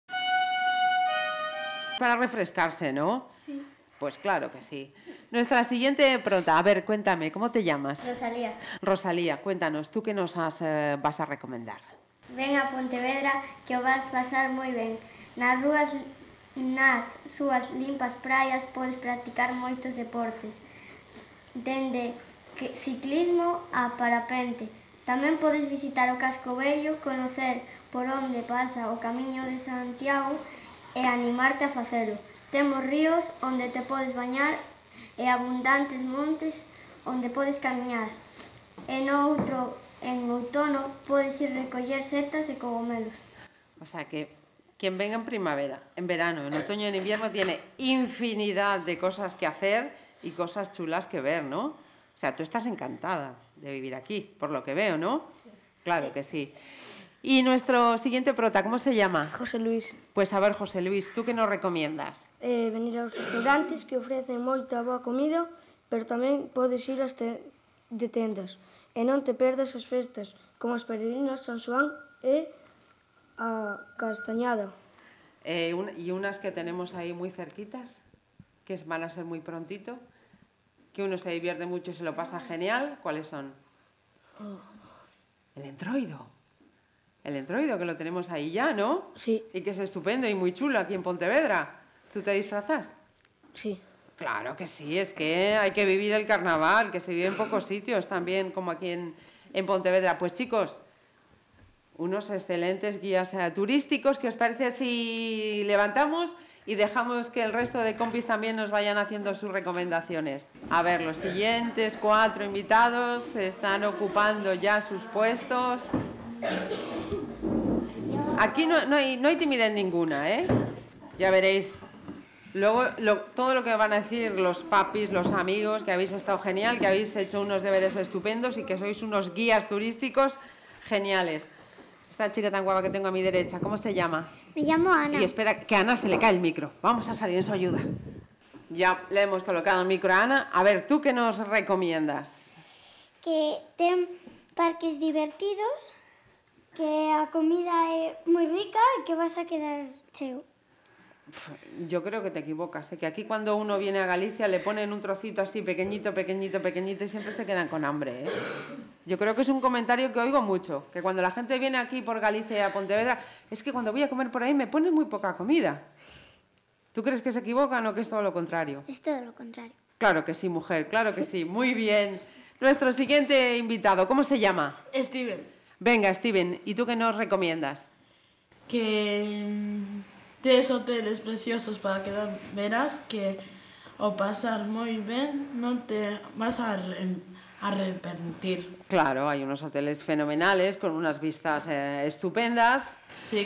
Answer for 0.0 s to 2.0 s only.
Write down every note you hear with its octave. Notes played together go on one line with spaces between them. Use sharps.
F#5
F#5
D#5
G5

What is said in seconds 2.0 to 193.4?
para refrescarse, ¿no? Sí. Pues claro que sí. Nuestra siguiente pronta, a ver, cuéntame, ¿cómo te llamas? Rosalía, Rosalía, cuéntanos, ¿tú qué nos has, eh, vas a recomendar? Ven a Pontevedra que o vas pasar moi ben. Nas rúas nas súas limpas praias podes practicar moitos deportes, dende que ciclismo a parapente. Tamén podes visitar o Casco Vello, conocer por onde pasa o Camiño de Santiago e animarte a facelo. Temos ríos onde te podes bañar e abundantes montes onde podes camiñar. E no outro en outono, podes ir recoller setas e cogomelos. O sea que quien venga en primavera, en verano, en otoño y en invierno tiene infinidad de cosas que hacer y cosas chulas que ver, ¿no? O sea, tú estás encantada de vivir aquí, por lo que veo, ¿no? Claro que sí. Y nuestro siguiente prota, ¿cómo se llama? José Luis, Pues a ver, José Luis, ¿tú qué nos recomiendas? eh, venir aos restaurantes que ofrecen moita boa comida, pero tamén podes ir te de tendas. E non te perdas as festas, como as peregrinas San Xoán e a Castañada. Eh, un- y unas que tenemos ahí muy cerquitas, que van a ser muy prontito, que uno se divierte mucho y se lo pasa genial. ¿Cuáles son? El entroido. El entroido, que lo tenemos ahí ya, ¿no? Sí, Y que es estupendo y muy chulo aquí en Pontevedra. ¿Tú te disfrazas? sí. Claro que sí, es que hay que vivir el carnaval, que se vive en pocos sitios también, como aquí en, en Pontevedra. Pues chicos, unos excelentes guías eh, turísticos, ¿qué os parece si levantamos y dejamos que el resto de compis también nos vayan haciendo sus recomendaciones? A ver, los siguientes cuatro invitados están ocupando ya sus puestos. Aquí no, no hay, no hay timidez ninguna, ¿eh? Ya veréis. Luego, lo- todo lo que van a decir los papis, los amigos, que habéis estado genial, que habéis hecho unos deberes estupendos y que sois unos guías turísticos geniales. Esta chica tan guapa que tengo a mi derecha, ¿cómo se llama? Me llamo Ana. Y espera, que a Ana se le cae el micro. Vamos a salir en su ayuda. Ya le hemos colocado el micro a Ana. A ver, ¿tú qué nos recomiendas? Que ten parques divertidos, que a comida é moi rica e que vas a quedar cheo. Yo creo que te equivocas, ¿eh? que aquí cuando uno viene a Galicia le ponen un trocito así pequeñito, pequeñito, pequeñito y siempre se quedan con hambre. ¿eh? Yo creo que es un comentario que oigo mucho, que cuando la gente viene aquí por Galicia y a Pontevedra, es que cuando voy a comer por ahí me ponen muy poca comida. ¿Tú crees que se equivocan o que es todo lo contrario? Es todo lo contrario. Claro que sí, mujer, claro que sí, muy bien. Nuestro siguiente invitado, ¿cómo se llama? Steven, Venga, Steven, ¿y tú qué nos recomiendas? que mm, tes hoteles preciosos para quedar, verás que ao pasar moi ben non te vas a arre- arrepentir. Claro, hay unos hoteles fenomenales con unas vistas eh, estupendas. Sí,